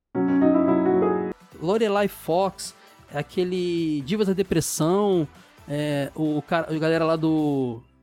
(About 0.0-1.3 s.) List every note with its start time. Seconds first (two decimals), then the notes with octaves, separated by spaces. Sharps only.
0.15 F#3 C#4
0.28 C#4
0.41 F#3 D#4
0.54 E4
0.67 F#3 E4
0.85 F#4
0.94 F#3
1.02 G#4